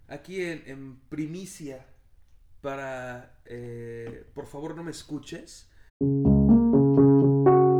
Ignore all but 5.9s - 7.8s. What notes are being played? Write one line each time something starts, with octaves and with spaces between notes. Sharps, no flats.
C#3
C#2
A#3
C#3
C#3
C#3
F#4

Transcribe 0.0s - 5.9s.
Aquí en, en primicia para eh, Por favor no me escuches,